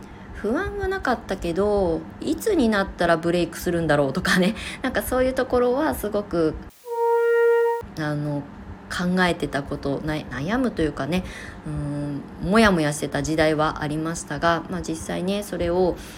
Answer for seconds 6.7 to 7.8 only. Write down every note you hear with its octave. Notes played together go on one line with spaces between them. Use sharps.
A#4